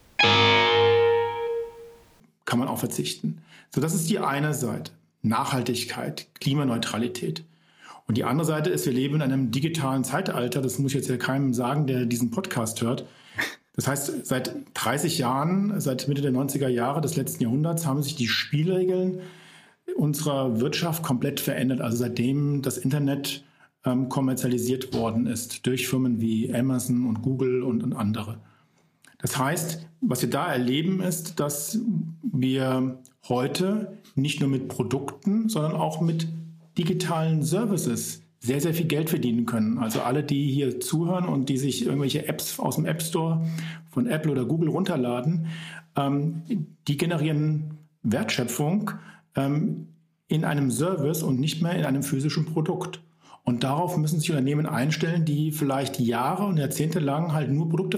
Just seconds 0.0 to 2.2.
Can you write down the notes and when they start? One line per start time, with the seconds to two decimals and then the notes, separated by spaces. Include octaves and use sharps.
0.20 A#4 G#5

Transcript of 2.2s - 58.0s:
kann man auch verzichten. So, das ist die eine Seite. Nachhaltigkeit, Klimaneutralität. Und die andere Seite ist, wir leben in einem digitalen Zeitalter. Das muss ich jetzt ja keinem sagen, der diesen Podcast hört. Das heißt, seit 30 Jahren, seit Mitte der 90er Jahre des letzten Jahrhunderts haben sich die Spielregeln unserer Wirtschaft komplett verändert. Also seitdem das Internet ähm, kommerzialisiert worden ist durch Firmen wie Amazon und Google und, und andere. Das heißt, was wir da erleben, ist, dass wir heute nicht nur mit Produkten, sondern auch mit digitalen Services sehr, sehr viel Geld verdienen können. Also alle, die hier zuhören und die sich irgendwelche Apps aus dem App Store von Apple oder Google runterladen, ähm, die generieren Wertschöpfung ähm, in einem Service und nicht mehr in einem physischen Produkt. Und darauf müssen sich Unternehmen einstellen, die vielleicht Jahre und Jahrzehnte lang halt nur Produkte